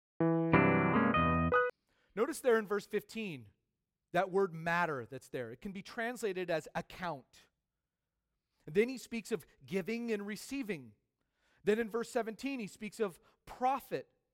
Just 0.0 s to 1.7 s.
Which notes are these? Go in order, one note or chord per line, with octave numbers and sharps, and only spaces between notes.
E3
G2 C3 E3 F#3 D4
G#3 A#3 C#4
E2 D#5
B4 D#6 F#6